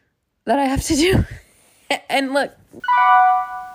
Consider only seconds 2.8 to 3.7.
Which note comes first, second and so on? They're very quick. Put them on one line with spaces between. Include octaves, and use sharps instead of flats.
F#6 B5 D6 F#5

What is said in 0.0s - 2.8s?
that I have to do. and look,